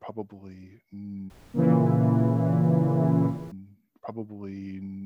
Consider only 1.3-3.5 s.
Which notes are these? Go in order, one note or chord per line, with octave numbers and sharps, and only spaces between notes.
A#2 C#3 E3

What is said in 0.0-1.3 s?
probably